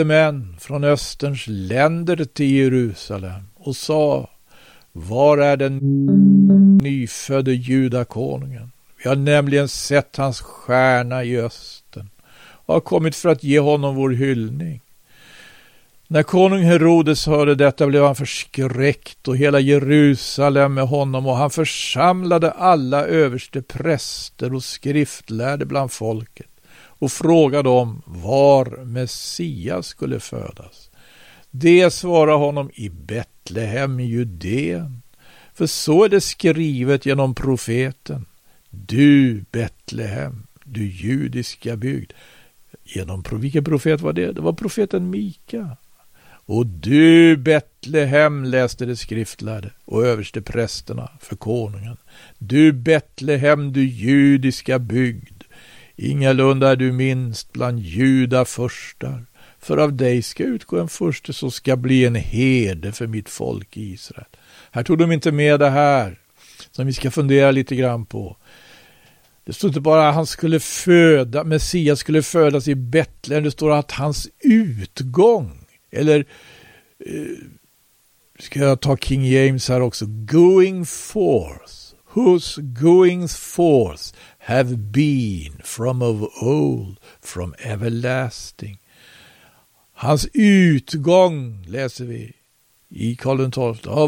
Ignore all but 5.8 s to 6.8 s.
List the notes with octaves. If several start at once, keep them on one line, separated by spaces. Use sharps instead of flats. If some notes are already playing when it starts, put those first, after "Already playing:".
Already playing: C#3
G3
G3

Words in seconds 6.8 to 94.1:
nyfödde judakonungen? Vi har nämligen sett hans stjärna i östen och har kommit för att ge honom vår hyllning. När konung Herodes hörde detta blev han förskräckt och hela Jerusalem med honom och han församlade alla överste präster och skriftlärde bland folket och frågade dem var Messias skulle födas. Det svarade honom i Betlehem i Judeen. För så är det skrivet genom profeten. Du Betlehem, du judiska bygd. Genom, vilken profet var det? Det var profeten Mika. Och du Betlehem, läste det skriftlärde och överste prästerna för konungen. Du Betlehem, du judiska bygd. Ingalunda är du minst bland juda förstar. För av dig ska utgå en furste som ska bli en herde för mitt folk i Israel. Här tog de inte med det här som vi ska fundera lite grann på. Det står inte bara att han skulle föda, Messias skulle födas i Betlehem, det står att hans utgång, eller eh, ska jag ta King James här också, going forth, whose goings forth have been from of old, from everlasting. Hans utgång, läser vi i Karl XII, har